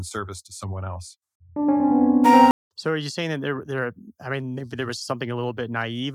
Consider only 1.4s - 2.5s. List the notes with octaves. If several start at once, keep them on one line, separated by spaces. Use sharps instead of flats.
D4
C#4
C4
B3
B3 A#5
C4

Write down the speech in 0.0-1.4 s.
in service to someone else.